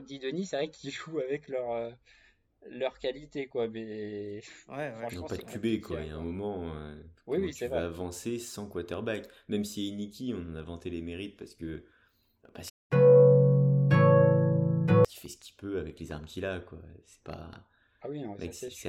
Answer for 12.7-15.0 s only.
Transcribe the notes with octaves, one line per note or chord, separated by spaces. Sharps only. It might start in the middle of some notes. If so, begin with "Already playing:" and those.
C#3 F#3 A3 B4
A2 E3 A3 C#5
A2 F#3 A3 B4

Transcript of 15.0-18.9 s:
qu'il fait ce qu'il peut avec les armes qu'il a, quoi. C'est pas. Ah oui, c'est